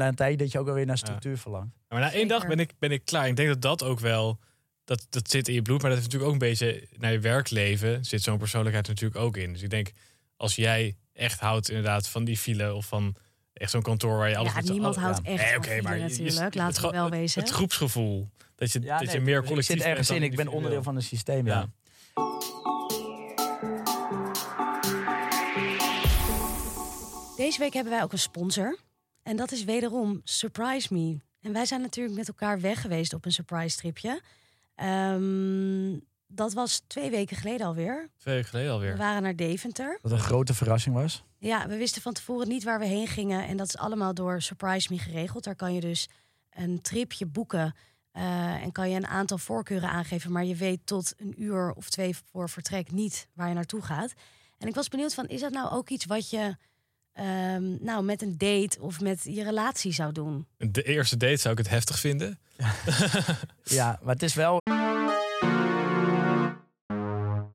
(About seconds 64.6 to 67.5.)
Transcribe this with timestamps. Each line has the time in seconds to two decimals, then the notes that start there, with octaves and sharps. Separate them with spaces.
64.67 A3 D4
65.08 G#4 D#5
65.42 D3 F3 A#3 F4 F#4
66.90 G#2